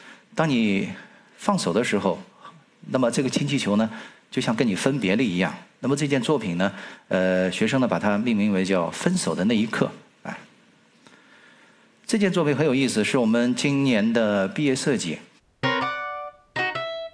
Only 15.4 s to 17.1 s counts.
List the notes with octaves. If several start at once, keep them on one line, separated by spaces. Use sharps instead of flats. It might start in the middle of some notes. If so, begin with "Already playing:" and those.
C4 A#4 B4 C#5
D5 F#5
D#4 F#4
E5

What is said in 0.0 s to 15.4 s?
当你放手的时候。那么这个氢气球呢，就像跟你分别了一样。那么这件作品呢，呃，学生呢把它命名为叫“分手的那一刻”。哎，这件作品很有意思，是我们今年的毕业设计。